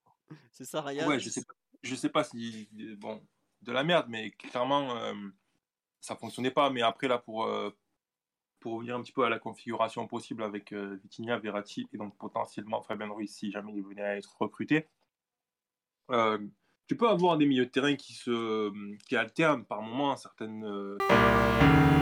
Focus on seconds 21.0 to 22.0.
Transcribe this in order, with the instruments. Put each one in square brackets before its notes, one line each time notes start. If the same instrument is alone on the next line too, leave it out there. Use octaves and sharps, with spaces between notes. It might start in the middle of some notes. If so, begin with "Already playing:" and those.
Already playing: [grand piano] G4
C2 A#2
F1 D#2 C#3